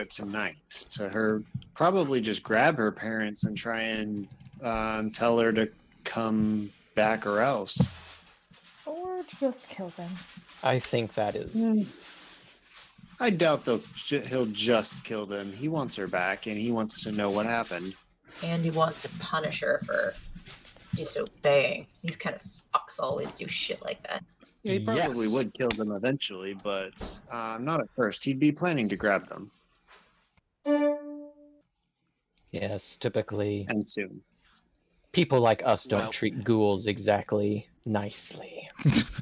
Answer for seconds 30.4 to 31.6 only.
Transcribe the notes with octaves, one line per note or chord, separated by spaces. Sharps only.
D4 D5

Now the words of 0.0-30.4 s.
it tonight. To her, probably just grab her parents and try and um, tell her to come back or else. Or just kill them. I think that is. I doubt they'll he'll just kill them. He wants her back, and he wants to know what happened. And he wants to punish her for disobeying. These kind of fucks always do shit like that. Yeah, he probably Yes. would kill them eventually, but uh, not at first. He'd be planning to grab them,